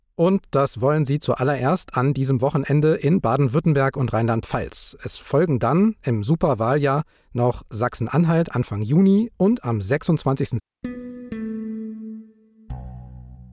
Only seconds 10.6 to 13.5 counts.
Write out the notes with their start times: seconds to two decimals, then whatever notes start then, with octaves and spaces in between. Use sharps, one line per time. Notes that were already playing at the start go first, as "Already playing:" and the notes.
10.84 B3
11.32 A3
12.70 B1